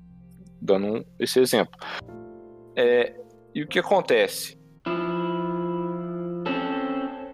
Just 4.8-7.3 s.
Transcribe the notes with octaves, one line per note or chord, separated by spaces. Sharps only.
F3 E4
C4 C#4 A4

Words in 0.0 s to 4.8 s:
Dando um, esse exemplo. É, e o que acontece?